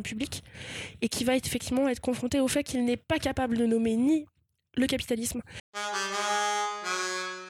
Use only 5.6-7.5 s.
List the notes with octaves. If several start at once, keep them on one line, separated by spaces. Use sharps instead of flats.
G#3
G3
G#3
F#3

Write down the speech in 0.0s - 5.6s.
en public et qui va effectivement être confronté au fait qu'il n'est pas capable de nommer ni le capitalisme,